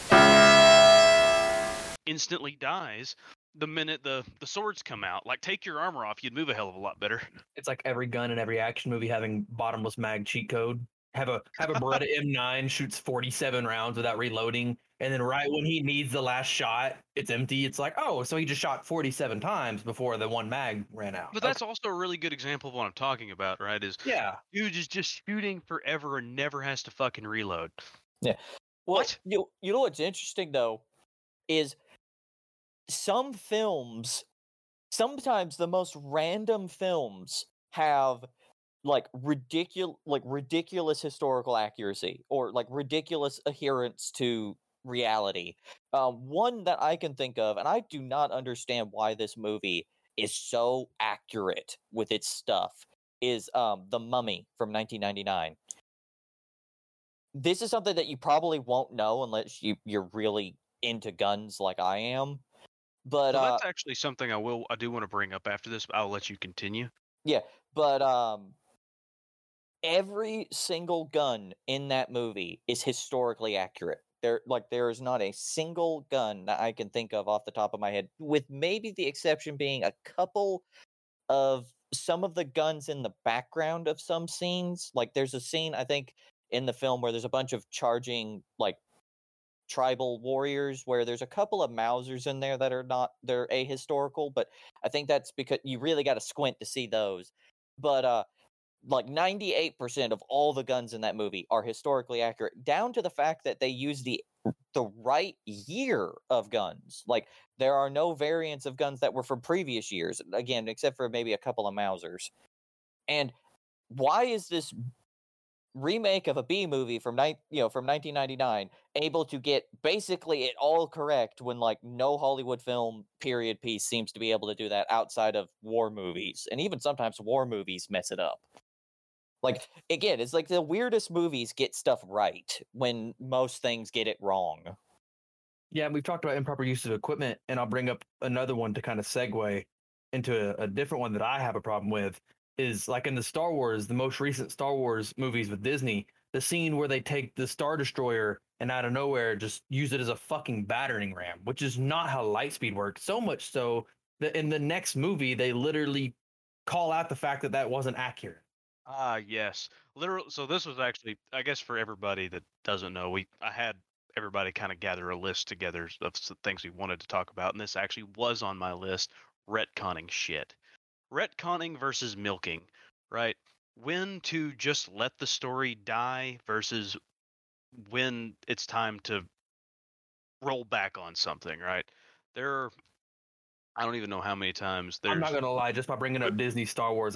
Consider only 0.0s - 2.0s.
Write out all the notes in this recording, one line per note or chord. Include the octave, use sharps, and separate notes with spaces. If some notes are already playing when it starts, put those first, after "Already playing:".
C#2 E5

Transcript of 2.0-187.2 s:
instantly dies the minute the the swords come out? Like, take your armor off, you'd move a hell of a lot better. It's like every gun in every action movie having bottomless mag cheat code. Have a have a Beretta M9 shoots 47 rounds without reloading, and then right when he needs the last shot, it's empty. It's like, oh, so he just shot 47 times before the one mag ran out. But that's also a really good example of what I'm talking about, right? Is yeah. dude is just shooting forever and never has to fucking reload. Yeah. Well, What? You you know what's interesting though is some films sometimes the most random films have like ridiculous like ridiculous historical accuracy or like ridiculous adherence to reality. Um, one that I can think of, and I do not understand why this movie is so accurate with its stuff, is um, The Mummy from 1999 this is something that you probably won't know unless you you're really into guns like I am. But Well, uh, that's actually something I will I do want to bring up after this. But I'll let you continue. Yeah, but um, every single gun in that movie is historically accurate. There, like, there is not a single gun that I can think of off the top of my head, with maybe the exception being a couple of some of the guns in the background of some scenes. Like, there's a scene I think in the film where there's a bunch of charging like tribal warriors where there's a couple of Mausers in there that are not they're ahistorical, but I think that's because you really got to squint to see those. But uh like 98% of all the guns in that movie are historically accurate down to the fact that they use the the right year of guns. Like there are no variants of guns that were from previous years again except for maybe a couple of Mausers. And why is this remake of a B movie from ni- you know from 1999 able to get basically it all correct when like no Hollywood film period piece seems to be able to do that outside of war movies and even sometimes war movies mess it up. Like again, it's like the weirdest movies get stuff right when most things get it wrong. Yeah, we've talked about improper use of equipment, and I'll bring up another one to kind of segue into a, a different one that I have a problem with. Is like in the Star Wars, the most recent Star Wars movies with Disney, the scene where they take the Star Destroyer and out of nowhere just use it as a fucking battering ram, which is not how Lightspeed works. So much so that in the next movie, they literally call out the fact that that wasn't accurate. Ah, yes. Literal. So this was actually, I guess, for everybody that doesn't know, we I had everybody kind of gather a list together of things we wanted to talk about, and this actually was on my list: retconning shit, retconning versus milking, right? When to just let the story die versus when it's time to roll back on something, right? There, are, I don't even know how many times there's. I'm not gonna lie, just by bringing up Disney Star Wars,